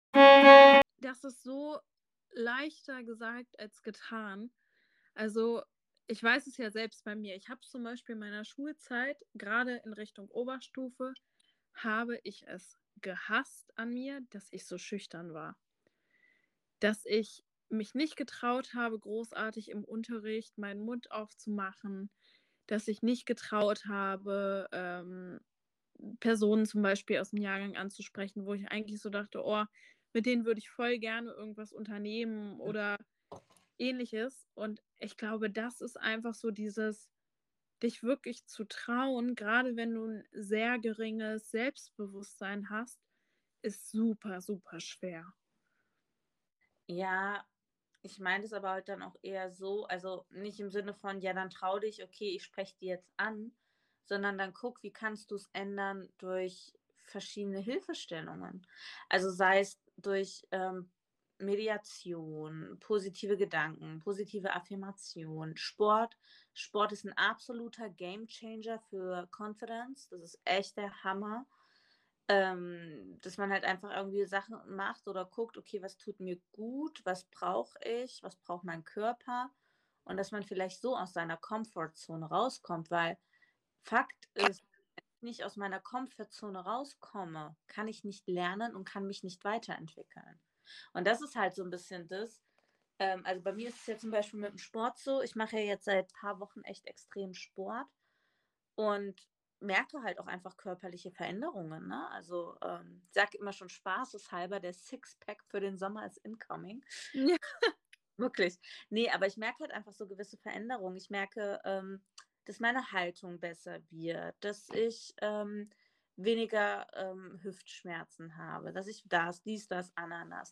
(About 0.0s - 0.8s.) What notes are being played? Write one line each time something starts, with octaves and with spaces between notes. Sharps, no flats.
C#4
C#4